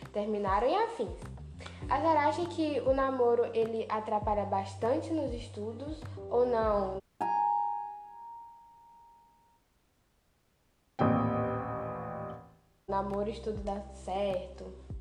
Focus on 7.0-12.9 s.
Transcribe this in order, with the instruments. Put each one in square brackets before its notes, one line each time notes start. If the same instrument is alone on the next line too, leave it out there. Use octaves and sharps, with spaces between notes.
[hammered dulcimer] G#5 A#5
[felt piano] A1 D#2 A#2 C4 G5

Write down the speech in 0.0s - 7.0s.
terminaram e afins. A senhora acha que o namoro ele atrapalha bastante nos estudos ou não?